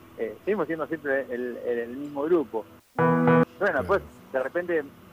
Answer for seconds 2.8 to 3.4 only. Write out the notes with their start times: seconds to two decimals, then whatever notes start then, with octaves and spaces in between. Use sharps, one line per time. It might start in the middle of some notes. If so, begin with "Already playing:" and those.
2.98 E3 B3
3.27 E3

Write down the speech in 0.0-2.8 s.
eh, seguimos siendo siempre el, el- el mismo grupo.